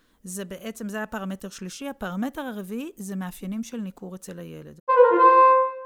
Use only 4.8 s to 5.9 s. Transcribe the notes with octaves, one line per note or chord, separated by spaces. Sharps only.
C5
B4
A#4
F4
C5